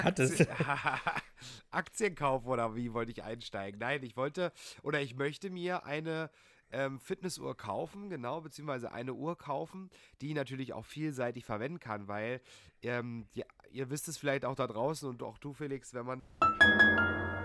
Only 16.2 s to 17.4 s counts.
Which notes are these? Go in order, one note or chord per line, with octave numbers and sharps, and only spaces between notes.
E6
G#6
G#6
F6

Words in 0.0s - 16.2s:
Aktien, hattest. Aktienkauf oder wie wollte ich einsteigen? Nein, ich wollte oder ich möchte mir eine ähm, Fitnessuhr kaufen, genau, beziehungsweise eine Uhr kaufen, die ich natürlich auch vielseitig verwenden kann, weil ähm, die, ihr wisst es vielleicht auch da draußen und auch du, Felix, wenn man